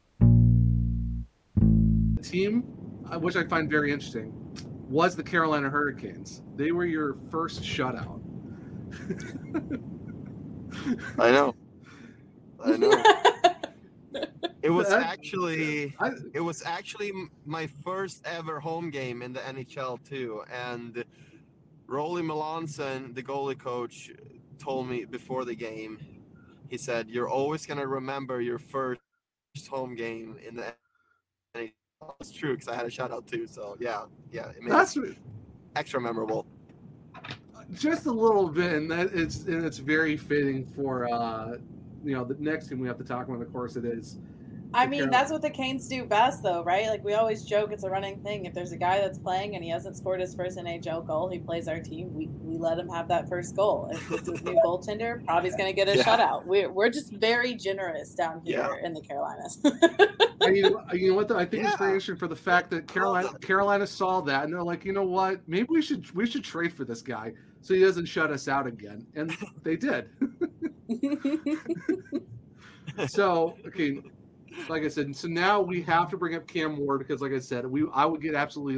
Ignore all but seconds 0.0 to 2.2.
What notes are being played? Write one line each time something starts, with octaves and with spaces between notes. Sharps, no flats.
A#1 A#2
G#2
A1 A2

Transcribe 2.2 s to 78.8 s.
team, uh, which I find very interesting, was the Carolina Hurricanes. They were your first shutout. I know. I know. It was actually I, it was actually my first ever home game in the NHL too, and Rollie Melanson, the goalie coach, told me before the game. He said, "You're always gonna remember your first home game in the." NHL. It's true because I had a shutout too. So yeah, yeah, it made that's it extra memorable. just a little bit, and that it's and it's very fitting for uh, you know the next game we have to talk about. Of course, it is I mean, that's what the Canes do best, though, right? Like we always joke, it's a running thing. If there's a guy that's playing and he hasn't scored his first NHL goal, he plays our team. We, we let him have that first goal. If it's a new goaltender, probably he's going to get a Yeah. shutout. We're we're just very generous down here Yeah. in the Carolinas. And you, you know what? Though I think it's very interesting for the fact that Carolina. Carolina saw that and they're like, you know what? Maybe we should we should trade for this guy so he doesn't shut us out again. And they did. so okay, like I said, so now we have to bring up Cam Ward because, like I said, we I would get absolutely